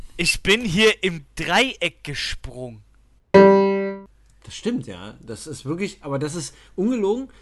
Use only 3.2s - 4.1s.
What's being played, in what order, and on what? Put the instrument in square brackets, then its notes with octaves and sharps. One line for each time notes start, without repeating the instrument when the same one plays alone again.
[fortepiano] G3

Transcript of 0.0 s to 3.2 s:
ich bin hier im Dreieck gesprungen.